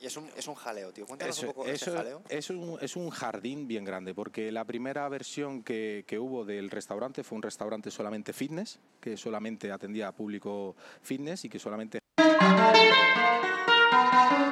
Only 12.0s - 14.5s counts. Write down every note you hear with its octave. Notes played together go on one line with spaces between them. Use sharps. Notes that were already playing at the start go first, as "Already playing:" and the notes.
D#4
F#3
A3
A4
C5
A#3
F#4
A#4
B3
B3
C#4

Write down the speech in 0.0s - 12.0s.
Y es un, es un jaleo, tío. Cuéntanos eso, un poco eso, ese jaleo. Es un, es un jardín bien grande, porque la primera versión que, que hubo del restaurante fue un restaurante solamente fitness, que solamente atendía a público fitness y que solamente